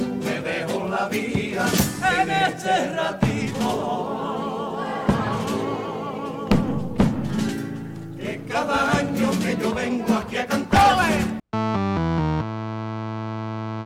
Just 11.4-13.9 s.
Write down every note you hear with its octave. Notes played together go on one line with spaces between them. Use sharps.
A2 A3
G2 G3
E2 E3
D#2 D#3
A2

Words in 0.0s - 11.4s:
me dejo la vida en este ratito. que cada año que yo vengo aquí a cantar